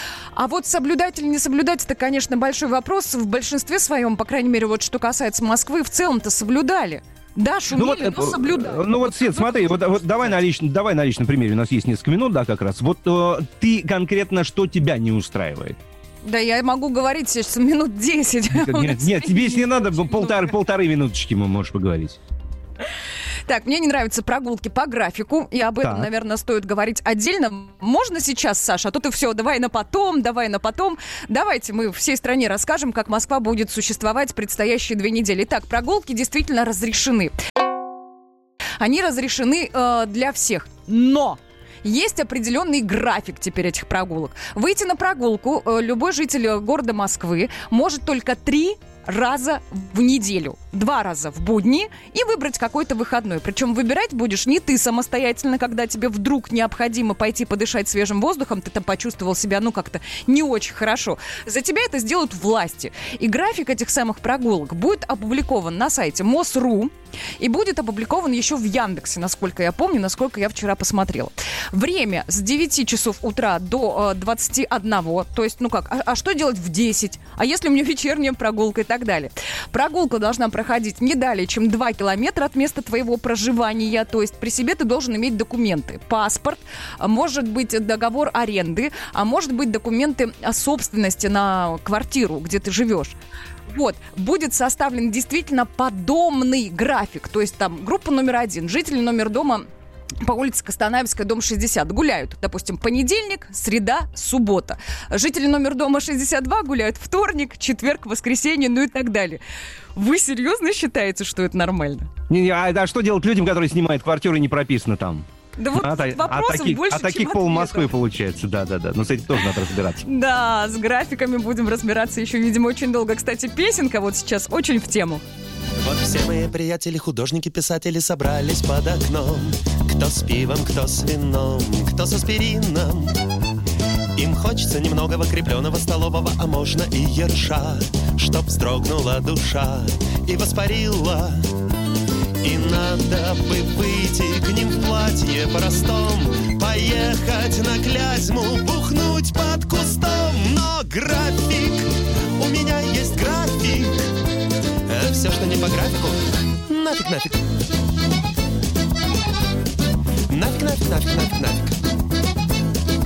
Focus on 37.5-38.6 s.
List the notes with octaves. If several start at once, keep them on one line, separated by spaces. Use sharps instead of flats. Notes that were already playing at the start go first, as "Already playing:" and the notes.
C4 F#4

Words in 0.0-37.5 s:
А вот соблюдать или не соблюдать, это, конечно, большой вопрос. В большинстве своем, по крайней мере, вот что касается Москвы, в целом-то соблюдали. Да, шумели, ну вот, но соблюдали. Ну вот, Свет, смотри, вот, вот давай, на личном, давай на личном примере, у нас есть несколько минут, да, как раз. Вот э, ты конкретно, что тебя не устраивает? Да, я могу говорить сейчас минут 10. Нет, нет, тебе если не надо, полторы, полторы минуточки мы можешь поговорить. Так, мне не нравятся прогулки по графику, и об этом, так. наверное, стоит говорить отдельно. Можно сейчас, Саша? А то ты все, давай на потом, давай на потом. Давайте мы всей стране расскажем, как Москва будет существовать предстоящие две недели. Итак, прогулки действительно разрешены.